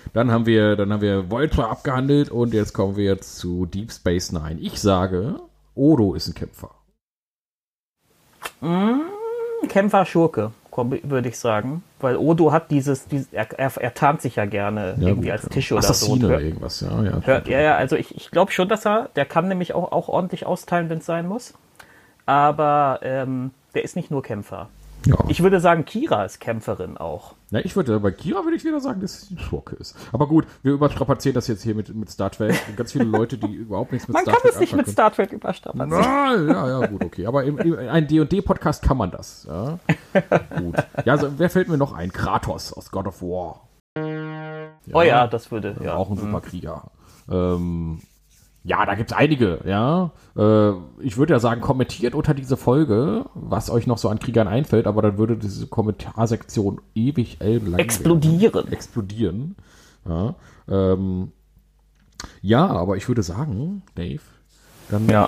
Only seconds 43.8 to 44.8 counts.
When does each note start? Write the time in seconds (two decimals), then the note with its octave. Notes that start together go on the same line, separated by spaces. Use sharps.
43.96 D#3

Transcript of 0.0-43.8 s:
Dann haben wir, dann haben wir Voyager abgehandelt und jetzt kommen wir zu Deep Space Nine. Ich sage, Odo ist ein Kämpfer. Kämpfer Schurke, würde ich sagen, weil Odo hat dieses, dieses er, er, er tarnt sich ja gerne Ja, irgendwie gut, als ja. Tisch oder Assassine so. hört, irgendwas, ja. ja hört, ja, ja, also ich, ich glaube schon, dass er, der kann nämlich auch, auch ordentlich austeilen, wenn es sein muss. Aber ähm, der ist nicht nur Kämpfer. ja. Ich würde sagen, Kira ist Kämpferin auch. Na, ich würde, bei Kira würde ich wieder sagen, dass sie ein Schurke ist. Aber gut, wir überstrapazieren das jetzt hier mit, mit Star Trek. Ganz viele Leute, die überhaupt nichts mit Man Star kann Trek es nicht mit Star Trek überstrapazieren. Na, ja, ja, gut, okay. Aber im, im, ein D&D-Podcast kann man das. Ja? gut. Ja, also, wer fällt mir noch ein? Kratos aus God of War.